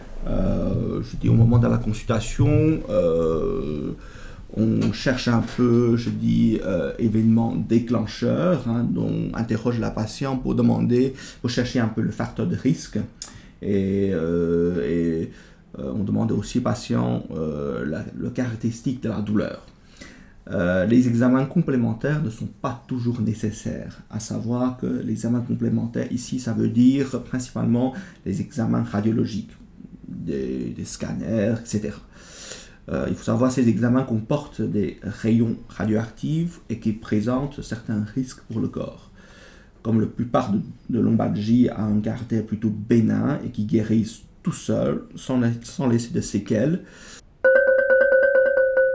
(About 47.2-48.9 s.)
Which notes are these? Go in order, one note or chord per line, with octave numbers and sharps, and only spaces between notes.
C5
C#5
C5
C#5
C5
C#5
C5
C#5
C5
C#5
C5
C5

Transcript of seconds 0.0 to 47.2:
Euh, je dis au moment de la consultation, euh, on cherche un peu, je dis, euh, événement déclencheur, hein, dont interroge la patiente pour demander, pour chercher un peu le facteur de risque. Et, on demande aussi au patient le caractéristique de la douleur. les examens complémentaires ne sont pas toujours nécessaires, à savoir que les examens complémentaires ici, ça veut dire principalement les examens radiologiques des, scanners, etc. Euh, il faut savoir que ces examens comportent des rayons radioactifs et qui présentent certains risques pour le corps. Comme la plupart de, de lombalgie a un caractère plutôt bénin et qui guérissent tout seul, sans, sans laisser de séquelles,